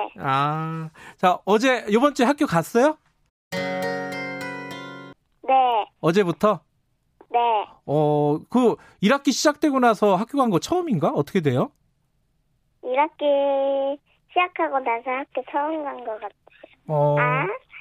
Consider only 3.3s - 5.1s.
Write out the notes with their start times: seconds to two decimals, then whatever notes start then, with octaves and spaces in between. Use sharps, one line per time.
3.52 C#3 F#3 A#4
3.82 A#4
4.12 C5
4.41 B4
4.71 F4